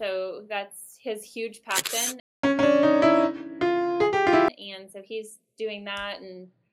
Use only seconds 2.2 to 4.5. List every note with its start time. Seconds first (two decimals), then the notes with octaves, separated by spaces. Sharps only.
2.43 C#4
2.59 C#4
2.63 D4
2.83 D#4
3.02 E4
3.61 F4
4.00 G#4
4.13 G4
4.27 F4
4.33 E4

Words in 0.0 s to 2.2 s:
so that's his huge passion.